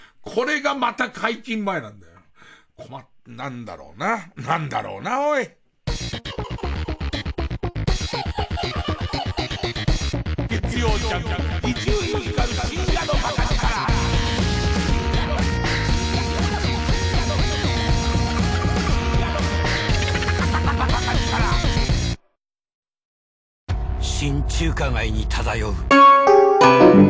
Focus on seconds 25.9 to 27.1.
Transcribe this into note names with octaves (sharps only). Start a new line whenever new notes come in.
C#4 C#5 C#6
G4 G#4
C3 B4
F#3 D#4 F4
G2 D3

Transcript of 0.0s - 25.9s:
これがまた解禁前なんだよ。困っ、なんだろうな。なんだろうな、おい。月曜ジャンク、一流ミュージカル深夜の。新中華街に漂う